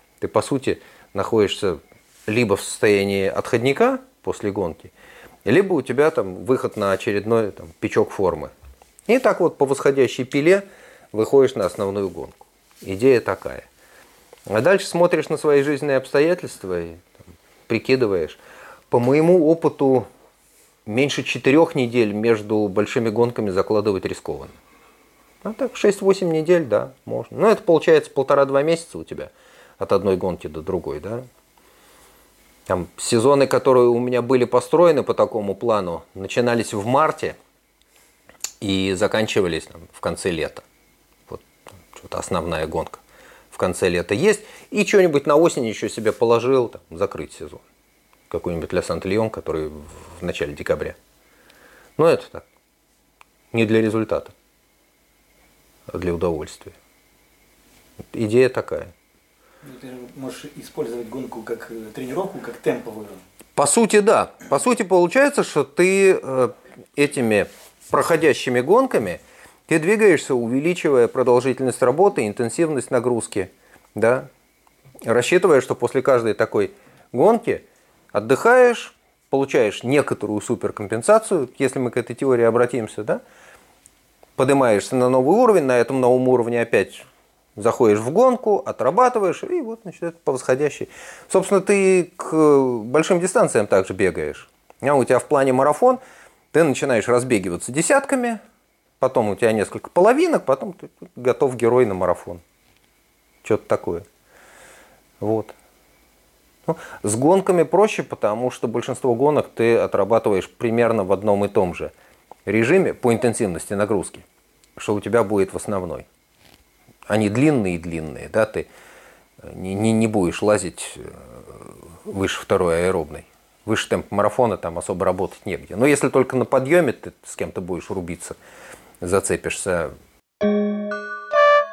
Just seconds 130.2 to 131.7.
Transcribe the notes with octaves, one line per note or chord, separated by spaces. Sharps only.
G#3 G#4 D#5
D6 F#6
D5 E5 C#6 G#6